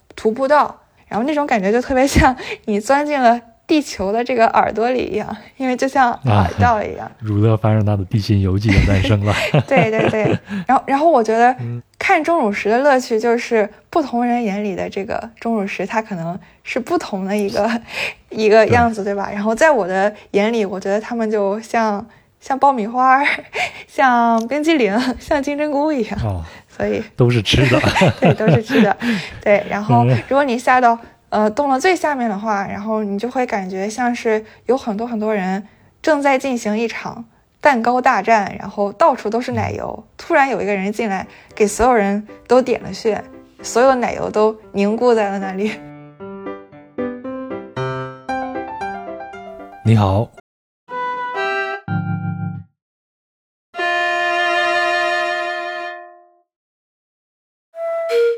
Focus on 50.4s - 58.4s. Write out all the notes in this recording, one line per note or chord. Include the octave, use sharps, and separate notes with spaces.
B4
G4 E5
G#2 D3 F3 G5 F6
F4 D#5
E5
A#4